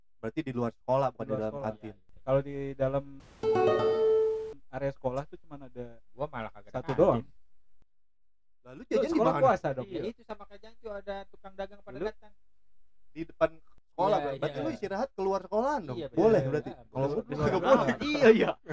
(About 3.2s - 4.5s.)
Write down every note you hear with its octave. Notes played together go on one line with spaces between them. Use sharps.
A4
F#4
D#5
A4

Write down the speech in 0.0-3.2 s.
Berarti di luar sekolah bukan Di di, dalam sekolah, kantin. Kalau di dalam